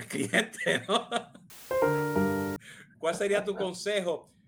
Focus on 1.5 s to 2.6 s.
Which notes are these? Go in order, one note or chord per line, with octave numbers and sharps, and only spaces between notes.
C5
D3 A#4
G2 A#4